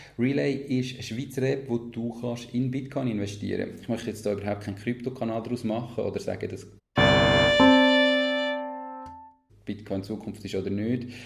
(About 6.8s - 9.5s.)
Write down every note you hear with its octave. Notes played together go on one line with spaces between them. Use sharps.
G1 C2 D5
C4 A5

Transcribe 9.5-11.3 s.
Bitcoin Zukunft ist oder nicht